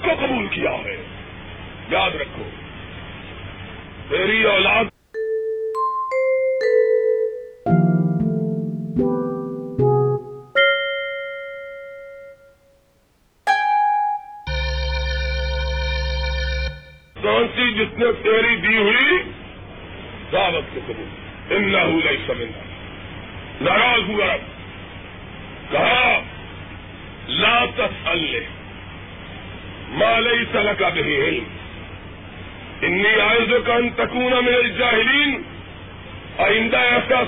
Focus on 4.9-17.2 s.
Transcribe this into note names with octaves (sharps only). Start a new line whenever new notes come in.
A4
C6
C5
A4 B4
D#3 F3 A#3 E4 G4 F5
A3
B3 C4 G4 B4
C3 F#4 G#4
C#5 F6 A#6 C7 G7
G5 G#5
C2 D3 C5 A#5